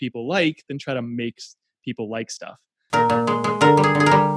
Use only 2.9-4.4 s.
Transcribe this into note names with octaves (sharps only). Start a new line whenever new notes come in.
A#2 A#4
A#2
G#3
G#3
D3 A#4
G3
G#4
D3
G#4
A#4
G3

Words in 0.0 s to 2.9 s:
people like than try to make people like stuff.